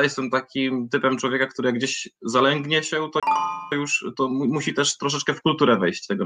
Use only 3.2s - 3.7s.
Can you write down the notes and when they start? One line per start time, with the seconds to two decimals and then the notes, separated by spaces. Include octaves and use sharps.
3.23 B5
3.27 A5
3.31 D#6
3.36 C6